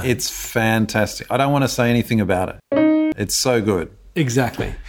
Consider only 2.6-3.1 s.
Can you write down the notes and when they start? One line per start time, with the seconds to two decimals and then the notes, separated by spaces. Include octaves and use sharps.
2.72 C#4
2.76 D#4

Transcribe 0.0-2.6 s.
It's fantastic. I don't want to say anything about it.